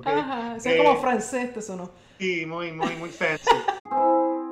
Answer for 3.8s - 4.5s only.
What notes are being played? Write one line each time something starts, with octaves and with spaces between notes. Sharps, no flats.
G#4
C4
E4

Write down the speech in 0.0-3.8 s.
Ajá, es como eh, francés, eso no. Sí, muy, muy, muy fancy.